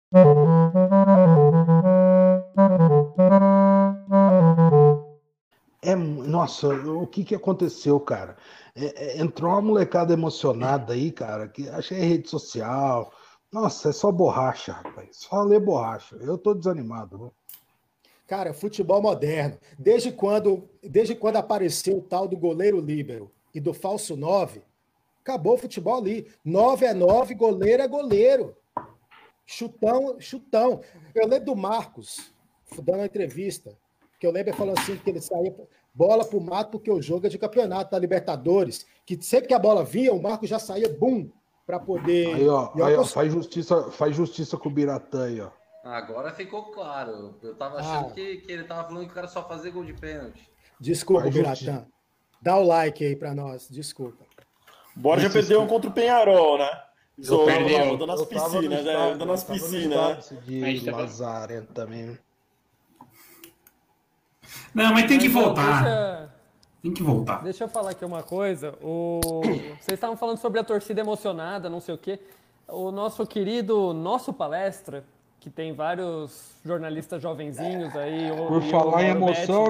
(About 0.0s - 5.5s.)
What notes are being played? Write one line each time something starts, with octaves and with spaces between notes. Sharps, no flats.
F#3
D3
D3
E3
F#3
G3
G3
F#3
E3
D3
E3
E3
F#3
G3
F#3
E3
D3
F#3
G3
G3
G3
F#3
E3
E3
D3